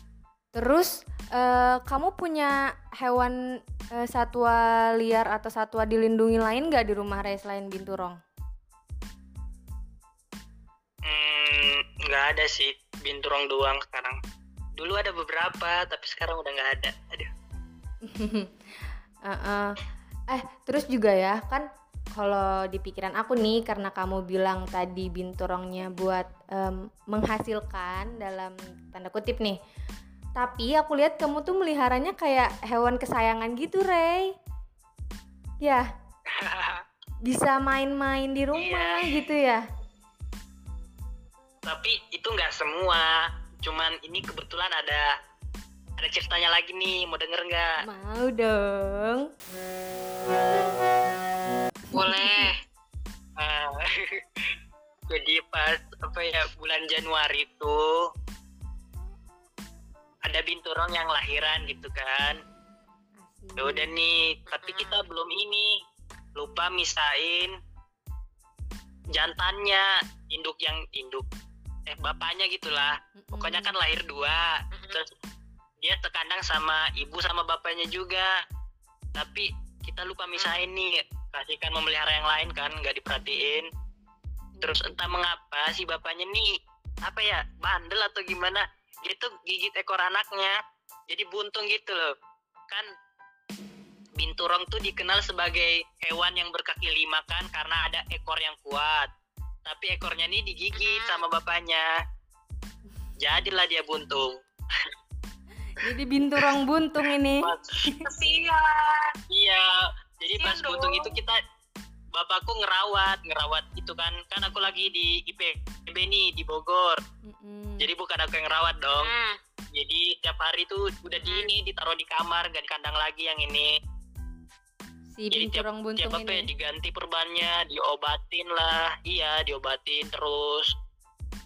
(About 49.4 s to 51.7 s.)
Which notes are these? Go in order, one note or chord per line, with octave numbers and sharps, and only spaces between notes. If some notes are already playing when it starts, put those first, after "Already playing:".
F#3
B2
F#3 F#4
G4
B2
F#4
F#3
B2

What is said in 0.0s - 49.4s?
terus eh, kamu punya hewan eh, satwa liar atau satwa dilindungi lain nggak di rumah Ray selain binturong Hmm, nggak ada sih, binturong doang sekarang. Dulu ada beberapa, tapi sekarang udah nggak ada. Aduh. Uh-uh. Eh, terus juga ya, kan kalau di pikiran aku nih, karena kamu bilang tadi binturongnya buat em, menghasilkan dalam tanda kutip nih. Tapi aku lihat kamu tuh meliharanya kayak hewan kesayangan gitu, Rey. Ya, bisa main-main di rumah gitu ya. Tapi itu nggak semua. Cuman ini kebetulan ada ada ceritanya lagi nih, mau denger nggak? Mau dong.